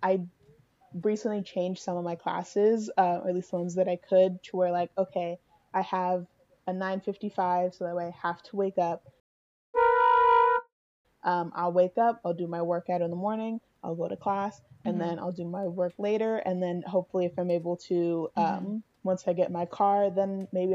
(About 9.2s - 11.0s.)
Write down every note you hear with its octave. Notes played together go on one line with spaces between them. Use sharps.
A#4 B4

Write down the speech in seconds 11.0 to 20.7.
Um, i'll wake up i'll do my workout in the morning i'll go to class and then i'll do my work later and then hopefully if i'm able to um, once i get my car then maybe